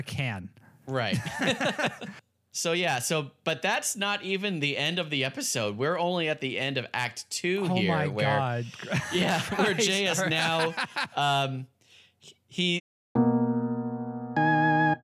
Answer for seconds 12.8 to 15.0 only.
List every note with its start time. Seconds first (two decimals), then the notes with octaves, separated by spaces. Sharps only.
13.15 B2 A#3
14.37 D#3 G#5